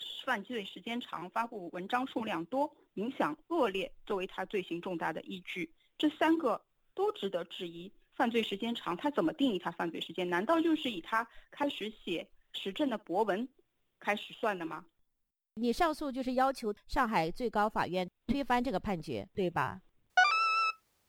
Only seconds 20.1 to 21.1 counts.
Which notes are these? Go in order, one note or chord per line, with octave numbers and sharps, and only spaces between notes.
F#5
D6
E6